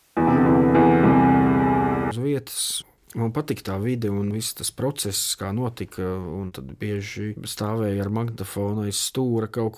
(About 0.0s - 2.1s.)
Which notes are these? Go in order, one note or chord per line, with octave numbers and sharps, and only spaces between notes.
E2 E3
C3
D3
E2 E3
E2 E3
C2 C3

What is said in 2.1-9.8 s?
uz vietas. Man patīk tā vide un viss tas process, kā notika. Tad bieži stāvēja ar magnetofonu aiz stūra kaut